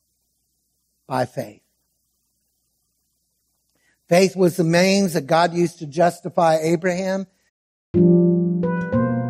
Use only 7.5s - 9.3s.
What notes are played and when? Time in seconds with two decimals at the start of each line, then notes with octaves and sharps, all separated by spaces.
7.94 F3 G3 D4
8.63 B4
8.92 B2 A#3 C5